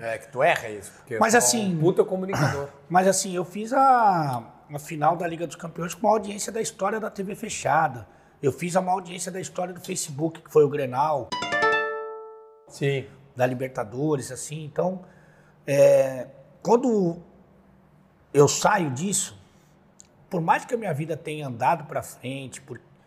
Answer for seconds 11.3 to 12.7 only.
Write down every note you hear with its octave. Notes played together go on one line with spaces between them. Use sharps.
B5
F5
D5
A4
A5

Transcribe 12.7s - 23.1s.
Sim. da Libertadores, assim. Então, é, quando eu saio disso, por mais que a minha vida tenha andado para frente, por,